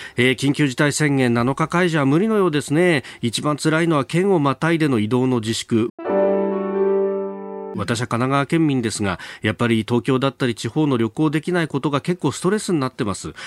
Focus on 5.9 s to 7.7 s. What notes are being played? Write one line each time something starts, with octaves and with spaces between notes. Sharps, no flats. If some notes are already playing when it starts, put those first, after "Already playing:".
E4
G3 D4 F#4 A4 D5
E4
F#4
G4